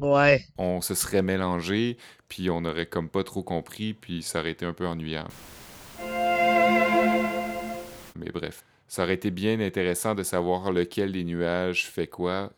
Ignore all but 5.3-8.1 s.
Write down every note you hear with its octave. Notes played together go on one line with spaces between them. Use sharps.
A3 F4 C5 F5